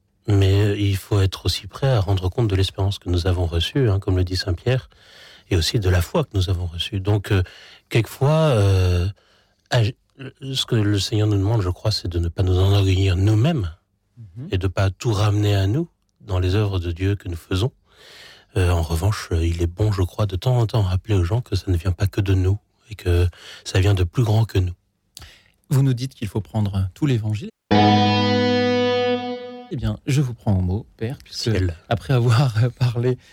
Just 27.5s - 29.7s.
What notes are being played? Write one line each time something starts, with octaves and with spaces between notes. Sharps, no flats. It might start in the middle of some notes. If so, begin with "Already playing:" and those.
G#2 B4 F#5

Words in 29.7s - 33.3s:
Eh bien, je vous prends en mot, Père, puisque après avoir parlé